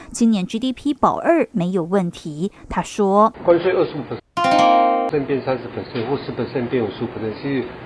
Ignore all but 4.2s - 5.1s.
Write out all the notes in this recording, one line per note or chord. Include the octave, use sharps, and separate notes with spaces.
F4
C4
D#4
A#3